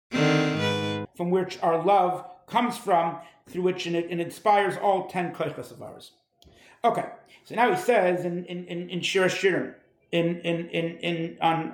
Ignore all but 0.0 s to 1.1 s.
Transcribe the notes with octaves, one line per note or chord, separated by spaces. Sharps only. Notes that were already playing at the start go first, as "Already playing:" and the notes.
D3 D#3 C4
G#2 B4